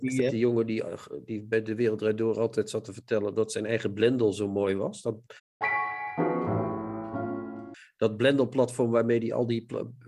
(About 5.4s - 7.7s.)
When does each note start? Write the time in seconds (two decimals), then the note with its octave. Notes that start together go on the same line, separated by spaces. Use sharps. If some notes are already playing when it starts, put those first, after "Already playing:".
5.61 F#5 G#5 C#6 B6 D7
6.17 F3 B3 C#4 D#4 F#4 G#4
6.46 A1 A2
7.12 A2 C#4 F4